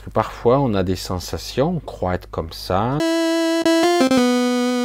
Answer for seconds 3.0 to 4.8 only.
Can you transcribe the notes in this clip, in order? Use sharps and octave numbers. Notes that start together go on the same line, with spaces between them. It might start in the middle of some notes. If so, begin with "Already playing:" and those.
Already playing: E4
E4
F4
C4
C4
B3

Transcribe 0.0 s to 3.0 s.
que parfois on a des sensations, on croit être comme ça,